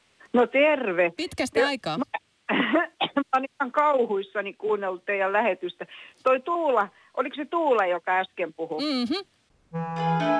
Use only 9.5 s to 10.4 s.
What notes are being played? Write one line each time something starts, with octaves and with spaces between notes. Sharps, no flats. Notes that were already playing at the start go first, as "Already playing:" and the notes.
E3
F4 G#4 B4
A3 D4 B4 G#5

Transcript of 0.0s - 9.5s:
No terve. pitkästä Ja- aikaa. Mä oon ihan kauhuissani kuunnellut teidän lähetystä. Toi Tuula, oliko se Tuula, joka äsken puhui? Mhm.